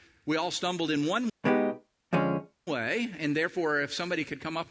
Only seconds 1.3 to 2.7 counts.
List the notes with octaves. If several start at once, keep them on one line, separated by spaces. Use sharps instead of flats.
B2 G#3 B3 D#4 G4
F2 D3 F3 G#3 C#4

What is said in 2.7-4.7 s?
way, and therefore, if somebody could come up